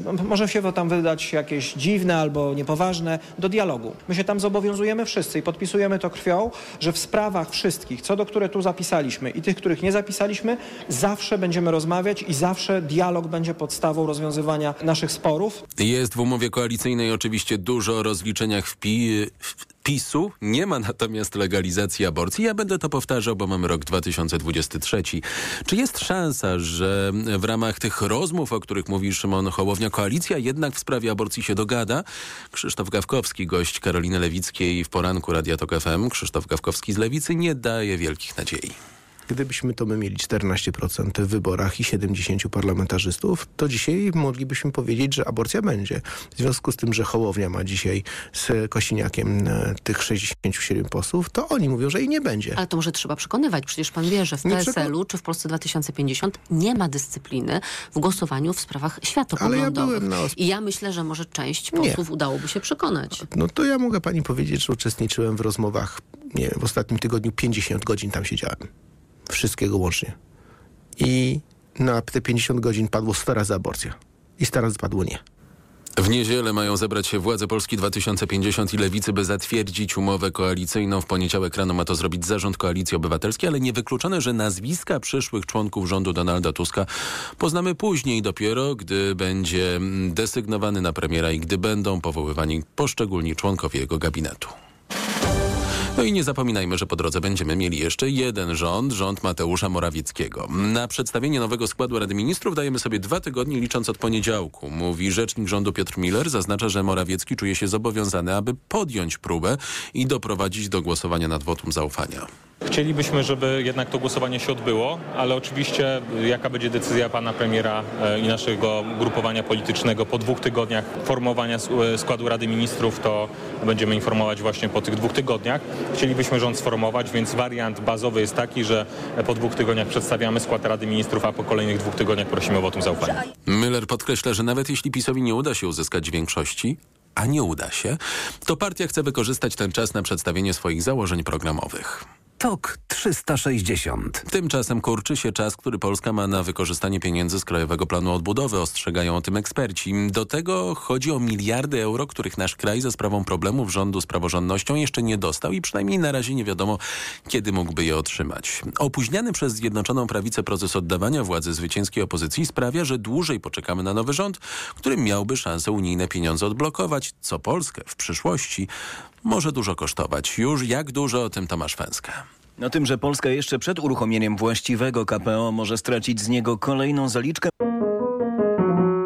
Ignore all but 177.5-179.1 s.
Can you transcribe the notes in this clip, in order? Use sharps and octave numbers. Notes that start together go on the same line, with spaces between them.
A#3
G#3
B3
A#3
G#3
F#3
F3
F#3